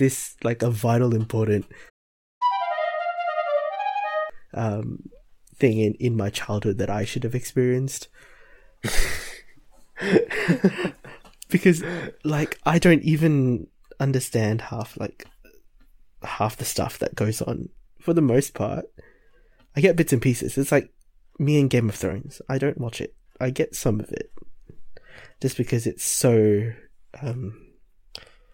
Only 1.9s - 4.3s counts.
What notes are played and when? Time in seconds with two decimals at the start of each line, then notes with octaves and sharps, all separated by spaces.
2.41 B5
2.51 G5
2.60 F5
2.70 D#5
2.77 F5
2.84 D#5
2.98 F5
3.17 F5
3.27 D#5
3.36 F5
3.46 D5
3.55 D#5
3.70 G5
3.77 G#5
3.84 G5
3.93 G#5
4.03 D#5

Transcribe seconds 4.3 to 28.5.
um, thing in in my childhood that I should have experienced? because like I don't even understand half like half the stuff that goes on for the most part. I get bits and pieces. It's like me and Game of Thrones. I don't watch it. I get some of it just because it's so um